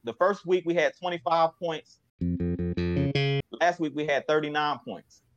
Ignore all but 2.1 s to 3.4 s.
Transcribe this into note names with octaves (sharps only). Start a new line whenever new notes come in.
F2
F2
F2
F2
C#3
C#3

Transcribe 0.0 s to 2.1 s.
The first week we had 25 points.